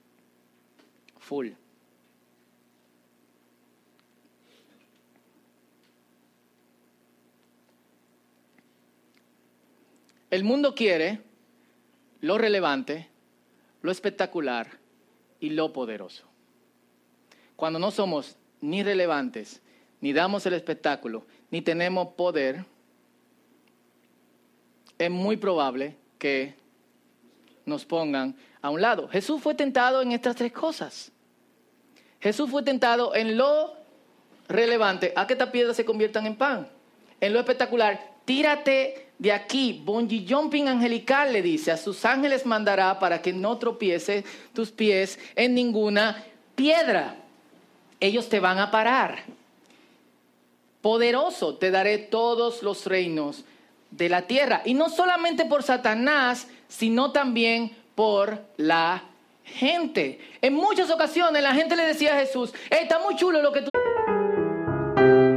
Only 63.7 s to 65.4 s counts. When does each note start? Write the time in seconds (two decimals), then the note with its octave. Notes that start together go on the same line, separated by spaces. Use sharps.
63.74 B4
63.85 A#4
63.96 A4
64.07 G3 G#4
64.37 E3
64.67 C#2
64.97 C3 G4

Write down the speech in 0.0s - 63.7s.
Full. El mundo quiere lo relevante, lo espectacular y lo poderoso. Cuando no somos ni relevantes, ni damos el espectáculo, ni tenemos poder, es muy probable que nos pongan a un lado. Jesús fue tentado en estas tres cosas. Jesús fue tentado en lo relevante, a que estas piedras se conviertan en pan. En lo espectacular, tírate de aquí, bungee jumping angelical, le dice, a sus ángeles mandará para que no tropiece tus pies en ninguna piedra. Ellos te van a parar. Poderoso te daré todos los reinos de la tierra. Y no solamente por Satanás, sino también por la gente. En muchas ocasiones la gente le decía a Jesús, está muy chulo lo que tú